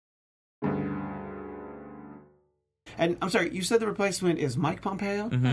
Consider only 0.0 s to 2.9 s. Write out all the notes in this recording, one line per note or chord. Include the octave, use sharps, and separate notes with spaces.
D2 G2 C#3